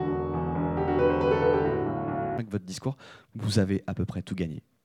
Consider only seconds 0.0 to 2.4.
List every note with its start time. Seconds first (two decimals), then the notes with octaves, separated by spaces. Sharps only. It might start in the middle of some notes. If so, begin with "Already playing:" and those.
Already playing: E1 D3 F#4
0.12 E1
0.33 E2
0.55 E1
0.77 D3 G4
0.88 F#4
0.98 D3 B4
1.10 C5
1.20 G1 B4
1.27 G4
1.31 A4
1.42 D3 B4
1.53 G4
1.64 A2 F#4
1.86 B1
2.08 B1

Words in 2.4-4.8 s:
avec votre discours, vous avez à peu près tout gagné.